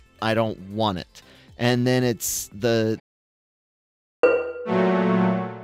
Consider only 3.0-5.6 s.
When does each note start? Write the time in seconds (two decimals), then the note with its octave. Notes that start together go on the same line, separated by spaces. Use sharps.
4.23 B4
4.65 A#2 F#3 A3